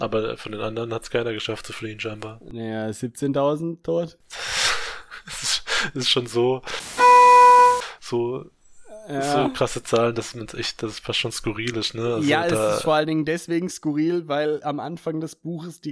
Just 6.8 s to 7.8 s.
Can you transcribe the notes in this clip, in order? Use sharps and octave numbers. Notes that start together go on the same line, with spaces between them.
B4